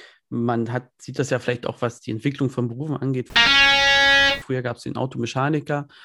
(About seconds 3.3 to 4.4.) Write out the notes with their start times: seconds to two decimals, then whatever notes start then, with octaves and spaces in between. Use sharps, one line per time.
3.37 A#3
3.45 C#4